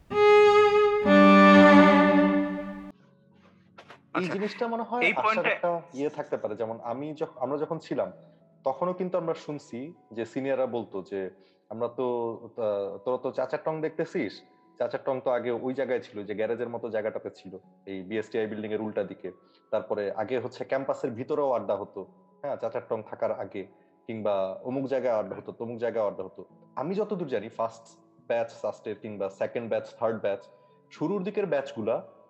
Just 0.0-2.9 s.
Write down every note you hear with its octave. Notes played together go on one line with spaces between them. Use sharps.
G#4
G3 D4